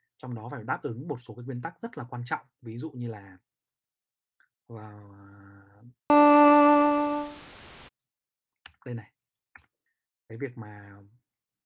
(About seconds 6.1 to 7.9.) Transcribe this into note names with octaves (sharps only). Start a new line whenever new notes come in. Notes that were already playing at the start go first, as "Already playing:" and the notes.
Already playing: D4